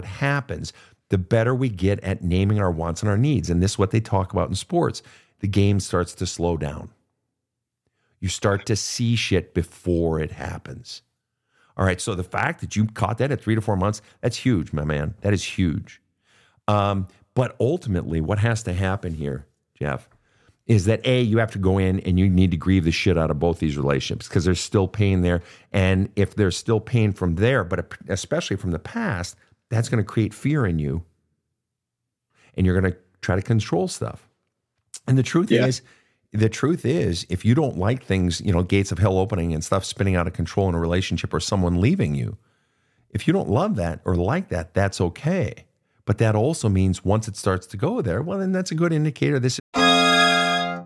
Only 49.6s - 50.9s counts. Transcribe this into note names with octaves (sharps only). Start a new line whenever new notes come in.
F2 F5 D#6 G#6